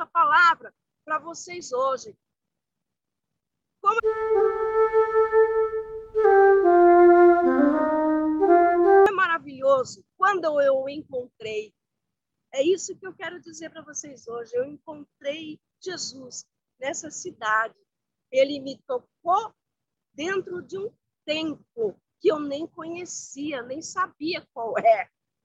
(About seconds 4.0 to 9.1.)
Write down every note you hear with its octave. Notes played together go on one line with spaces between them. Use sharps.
A4
G4
A4
A4
G4
F4
C4
D4
D#4
G4
F4
G4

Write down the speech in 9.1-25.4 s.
é maravilhoso quando eu encontrei. É isso que eu quero dizer para vocês hoje. Eu encontrei Jesus nessa cidade. Ele me tocou dentro de um templo que eu nem conhecia, nem sabia qual é.